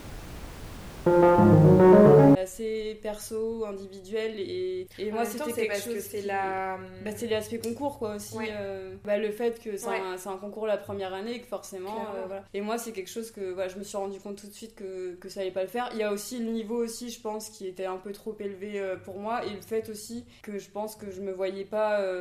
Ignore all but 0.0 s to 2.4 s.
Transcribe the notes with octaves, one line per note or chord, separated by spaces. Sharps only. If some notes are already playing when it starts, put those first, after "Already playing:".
F3
F3
G#2
D#3
F#3
F#3
G#3
D3
C#4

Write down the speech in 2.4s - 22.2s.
assez perso individuels et, et moi c'était quelque chose c'est la bah, c'est l'aspect concours quoi aussi euh, bah, le fait que c'est un, un, concours la première année que forcément euh, voilà. et moi c'est quelque chose que voilà, je me suis rendu compte tout de suite que, que ça allait pas le faire. Il y a aussi le niveau aussi je pense qui était un peu trop élevé pour moi et le fait aussi que je pense que je me voyais pas